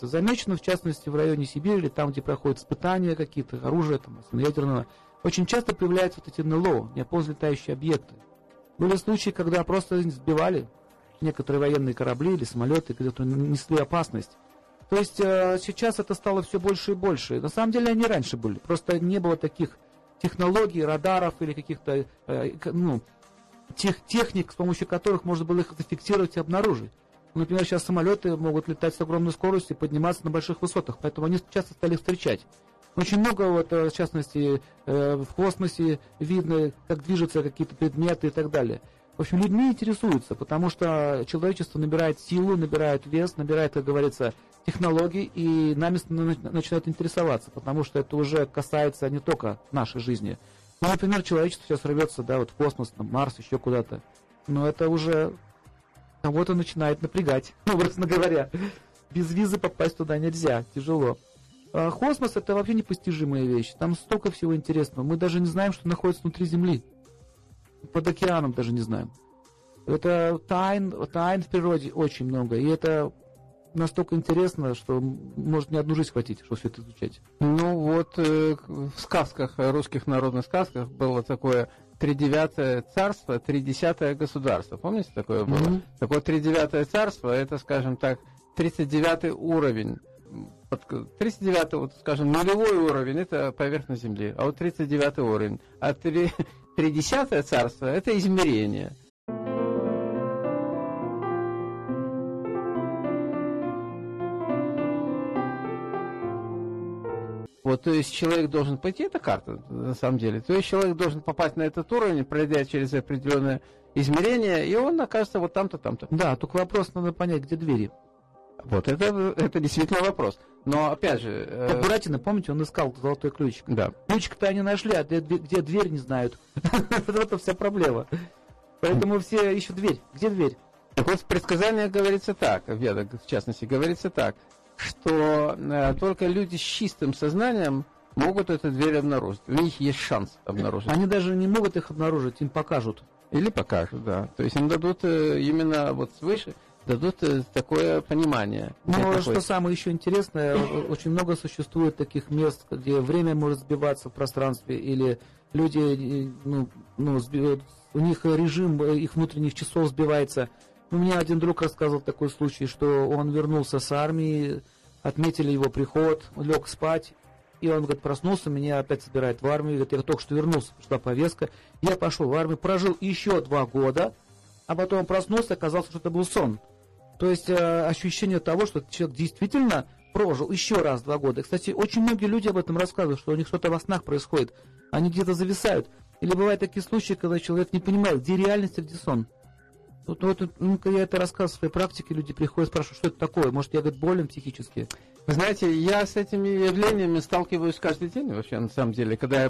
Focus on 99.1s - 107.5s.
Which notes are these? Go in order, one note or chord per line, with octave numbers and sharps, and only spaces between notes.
A#2 A3
C4
F3 A#3
G3
F3 A3
C3 C4
E3 D4
E3 E4
A#2 F4
G4
F3 F4
F3
C3 C4
F3
F3 A4
G4
F4
C3 E4
F3 D4
F3 D4
A#2 F4
F3
F3 F4
E4
C3 D4
E3 D4
E3 C4
C3 G4
F3 A4
F3 G4
A2 F4
F3
F3
A#4
A2 A4